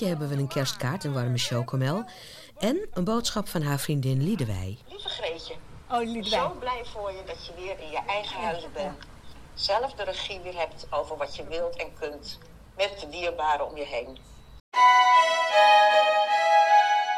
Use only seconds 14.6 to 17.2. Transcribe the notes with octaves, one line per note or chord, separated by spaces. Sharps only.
F#5 B5
E5
D#5 G#5
D#5
E5 G#5
F#5